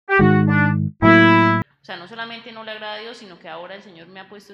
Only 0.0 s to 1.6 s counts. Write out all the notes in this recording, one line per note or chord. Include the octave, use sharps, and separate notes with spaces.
G4
G#2 D#3 G#3 F#4
D4
A2 F#3 A#3 E4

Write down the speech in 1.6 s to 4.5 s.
o sea, no solamente no le agrada a Dios, sino que ahora el Señor me ha puesto